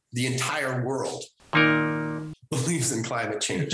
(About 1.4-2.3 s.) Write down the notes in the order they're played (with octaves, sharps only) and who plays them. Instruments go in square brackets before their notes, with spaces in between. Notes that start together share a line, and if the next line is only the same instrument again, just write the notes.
[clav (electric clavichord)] A#2 A#3 D#4 A#4 [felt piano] D#3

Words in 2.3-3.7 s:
believes in climate change.